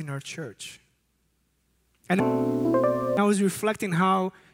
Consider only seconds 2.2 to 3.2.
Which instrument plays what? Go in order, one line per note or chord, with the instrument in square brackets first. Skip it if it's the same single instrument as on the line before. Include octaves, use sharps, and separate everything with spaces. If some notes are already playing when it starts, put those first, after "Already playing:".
Already playing: [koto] B2 A3 C4 [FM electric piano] D4
[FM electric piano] E4
C5
D5